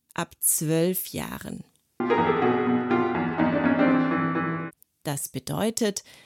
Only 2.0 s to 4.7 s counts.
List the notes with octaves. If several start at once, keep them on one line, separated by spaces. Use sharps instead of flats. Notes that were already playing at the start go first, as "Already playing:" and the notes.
Already playing: B2 F4 G4
G#4 A#4
E2
G4 A4
B2 F#4 G#4
B2
B2 F4 G4
E2
E2 D#4
D4
E2 C#4
C4 D4
E3
E3
E3